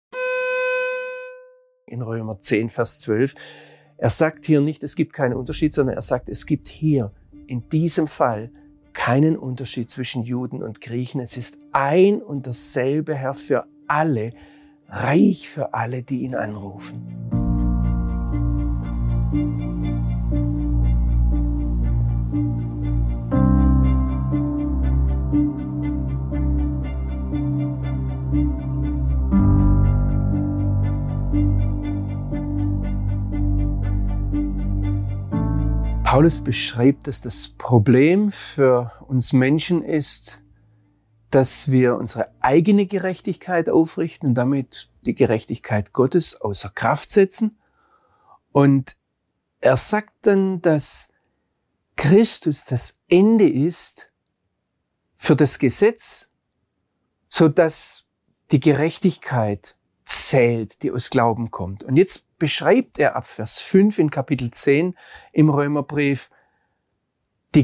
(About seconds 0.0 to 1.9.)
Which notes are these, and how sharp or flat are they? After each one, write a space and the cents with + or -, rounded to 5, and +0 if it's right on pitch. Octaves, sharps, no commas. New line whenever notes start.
B4 +45